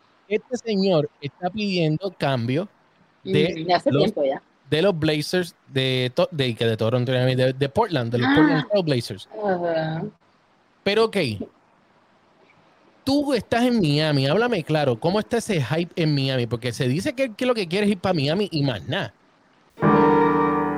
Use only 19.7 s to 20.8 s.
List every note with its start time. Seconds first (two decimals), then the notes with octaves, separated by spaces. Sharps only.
19.81 E2 D3 G3 A#4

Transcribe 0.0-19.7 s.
Este señor está pidiendo cambio de de hace los- ya. de los Blazers de, to- de, que de Toronto, de, de Portland, de los Ah. Portland Trail Blazers. Pero ok, tú estás en Miami, háblame claro, ¿cómo está ese hype en Miami? Porque se dice que, que lo que quiere es ir para Miami y más nada.